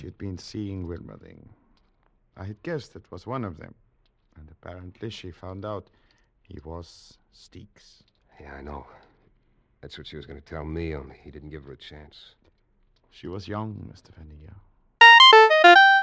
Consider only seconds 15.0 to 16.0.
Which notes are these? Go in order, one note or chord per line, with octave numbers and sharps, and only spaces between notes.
A#5
C6
A4
D#5
F4
G5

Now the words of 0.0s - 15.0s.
had been seeing Wilmerding. I had guessed it was one of them. And apparently she found out he was Steeks. Yeah, I know. That's what she was going to tell me, only he didn't give her a chance. She was young, Mr. Vernier.